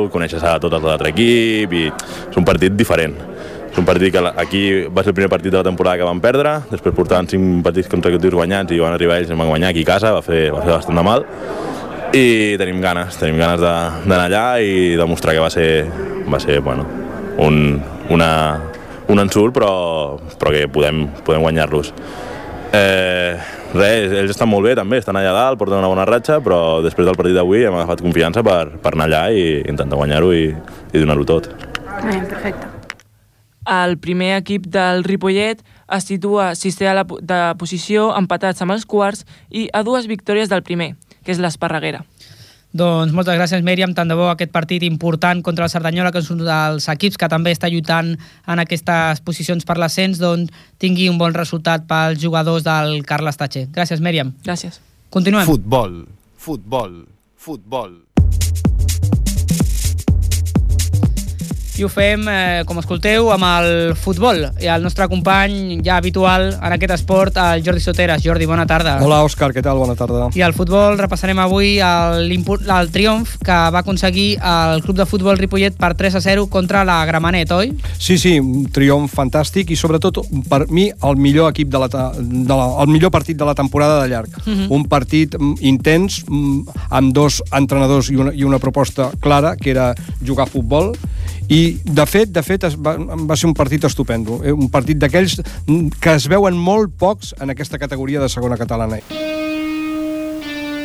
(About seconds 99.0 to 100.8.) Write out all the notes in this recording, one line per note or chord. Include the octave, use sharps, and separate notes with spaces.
D#4
D4